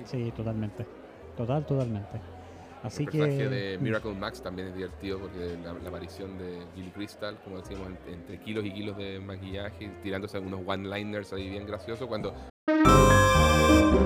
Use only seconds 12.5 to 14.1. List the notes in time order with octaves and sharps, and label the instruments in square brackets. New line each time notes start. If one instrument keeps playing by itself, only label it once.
[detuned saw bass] D#4
[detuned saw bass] G1 [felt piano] C#3 G3 E6 [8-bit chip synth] C5 D6
[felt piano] G#6
[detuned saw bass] D#2
[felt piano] G#1 D#4
[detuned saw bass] C#2 [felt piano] F#3 G3 C4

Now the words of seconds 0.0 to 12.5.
Sí, totalmente. Total, totalmente. Así el que... personaje de Miracle Max también es divertido porque la, la aparición de Billy Crystal, como decíamos, en- entre kilos y kilos de maquillaje, tirándose algunos one-liners ahí bien graciosos, cuando